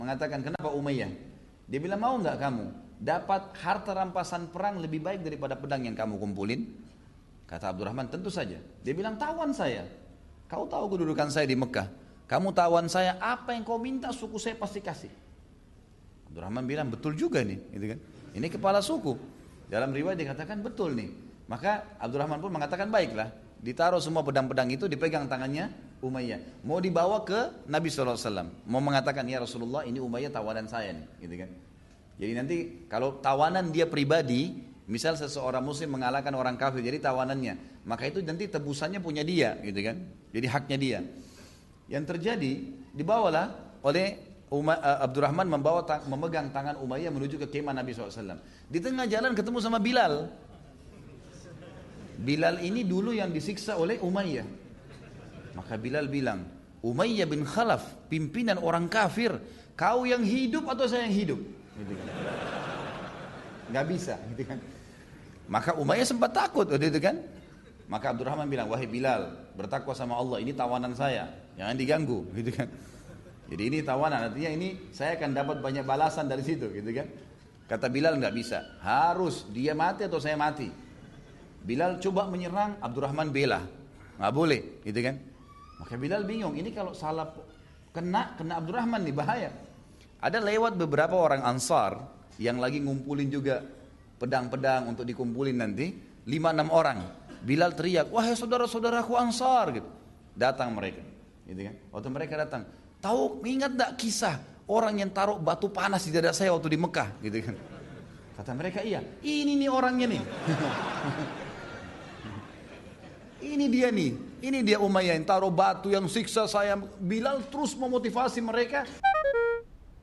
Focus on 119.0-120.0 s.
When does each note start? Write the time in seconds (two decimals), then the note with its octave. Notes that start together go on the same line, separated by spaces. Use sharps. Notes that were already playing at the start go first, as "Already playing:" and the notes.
119.04 G5
119.14 D#5
119.24 C#5
119.34 A#4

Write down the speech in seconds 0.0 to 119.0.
Mengatakan, kenapa Umayyah? Dia bilang, mau nggak kamu? Dapat harta rampasan perang lebih baik daripada pedang yang kamu kumpulin? Kata Abdurrahman, tentu saja. Dia bilang, tawan saya. Kau tahu kedudukan saya di Mekah. Kamu tawan saya, apa yang kau minta suku saya pasti kasih. Abdurrahman bilang, betul juga nih. Gitu kan? Ini kepala suku. Dalam riwayat dikatakan, betul nih. Maka Abdurrahman pun mengatakan, baiklah. Ditaruh semua pedang-pedang itu, dipegang tangannya Umayyah. Mau dibawa ke Nabi SAW. Mau mengatakan, ya Rasulullah ini Umayyah tawanan saya nih. Gitu kan? Jadi nanti kalau tawanan dia pribadi, misal seseorang muslim mengalahkan orang kafir, jadi tawanannya, maka itu nanti tebusannya punya dia, gitu kan? Jadi haknya dia. Yang terjadi dibawalah oleh Umar, uh, Abdurrahman membawa tang memegang tangan Umayyah menuju ke kemah Nabi SAW. Di tengah jalan ketemu sama Bilal. Bilal ini dulu yang disiksa oleh Umayyah. Maka Bilal bilang, Umayyah bin Khalaf, pimpinan orang kafir, kau yang hidup atau saya yang hidup? Gitu kan. Nggak bisa gitu kan. Maka Umayyah sempat takut waktu itu kan. Maka Abdurrahman bilang, wahai Bilal, bertakwa sama Allah, ini tawanan saya, jangan diganggu, gitu kan. Jadi ini tawanan, artinya ini saya akan dapat banyak balasan dari situ, gitu kan. Kata Bilal nggak bisa, harus dia mati atau saya mati. Bilal coba menyerang, Abdurrahman bela, nggak boleh, gitu kan. Maka Bilal bingung, ini kalau salah kena kena Abdurrahman nih bahaya. Ada lewat beberapa orang ansar yang lagi ngumpulin juga pedang-pedang untuk dikumpulin nanti, lima enam orang. Bilal teriak, wahai saudara-saudaraku ansar gitu. Datang mereka, gitu kan? Waktu mereka datang, tahu ingat tak kisah orang yang taruh batu panas di dada saya waktu di Mekah, gitu kan? Kata mereka iya, ini nih orangnya nih. ini dia nih, ini dia Umayyah yang taruh batu yang siksa saya. Bilal terus memotivasi mereka.